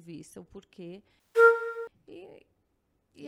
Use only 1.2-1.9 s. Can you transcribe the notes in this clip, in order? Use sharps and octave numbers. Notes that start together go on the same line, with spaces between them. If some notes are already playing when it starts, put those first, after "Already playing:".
A#4